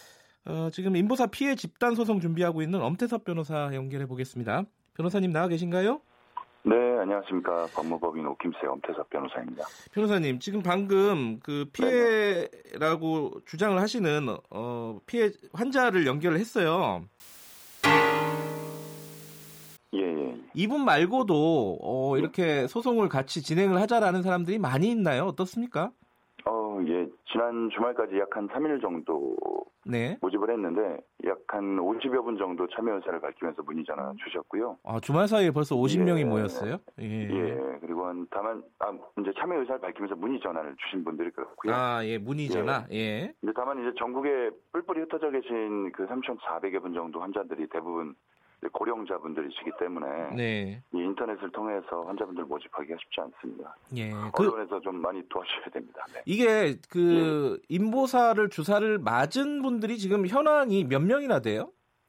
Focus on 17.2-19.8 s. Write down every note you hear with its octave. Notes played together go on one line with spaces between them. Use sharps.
D#3 G#3 C#4 D4 F4 E5